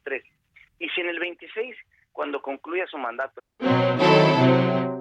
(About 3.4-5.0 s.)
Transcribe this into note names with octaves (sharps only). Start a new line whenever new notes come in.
B2 F#3 C4
D#3 F#3 C4 E4 A4
C3 F#3 C4